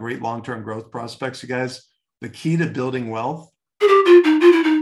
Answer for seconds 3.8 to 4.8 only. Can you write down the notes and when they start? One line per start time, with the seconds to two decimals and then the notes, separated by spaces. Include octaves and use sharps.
3.81 G#4
3.88 G4
4.05 F4
4.24 D#4
4.40 F4
4.52 E4
4.64 D#4